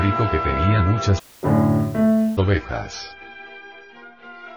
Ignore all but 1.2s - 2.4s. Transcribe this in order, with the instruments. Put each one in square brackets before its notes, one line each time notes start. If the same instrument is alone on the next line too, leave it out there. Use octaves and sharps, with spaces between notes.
[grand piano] F#2 A2 D3 F#3
A3